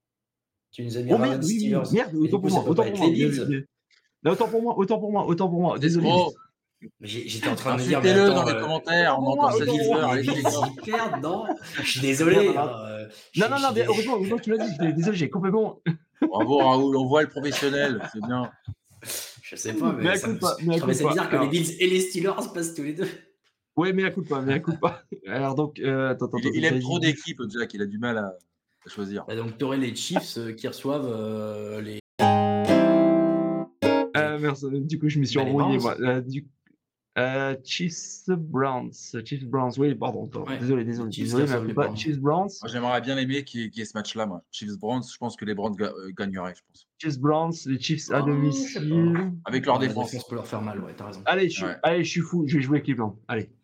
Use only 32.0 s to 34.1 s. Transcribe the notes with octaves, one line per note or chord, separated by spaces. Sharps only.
G#2 G#3 G#4 A#4 G5
E3 G3 C4 D#4 E4
C#4 D#4 G#4 A#4